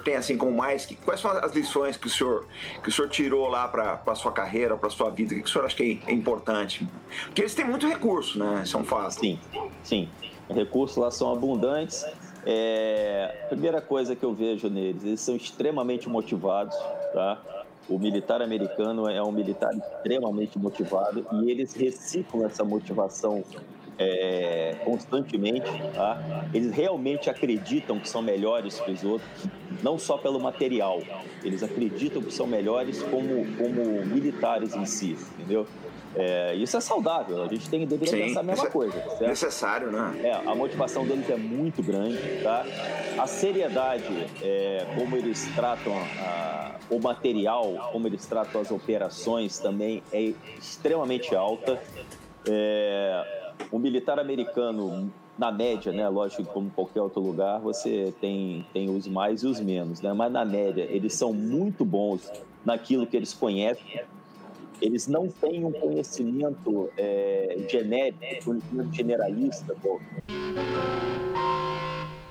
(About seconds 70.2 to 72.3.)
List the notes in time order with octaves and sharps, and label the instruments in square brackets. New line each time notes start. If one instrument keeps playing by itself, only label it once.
[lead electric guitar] C#3 G#3 [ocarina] F#4
[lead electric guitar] A#2 C4 [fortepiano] C#4 A4
[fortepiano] C#2 F3 E6
[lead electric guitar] D#3 C5 [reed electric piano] A#5 C6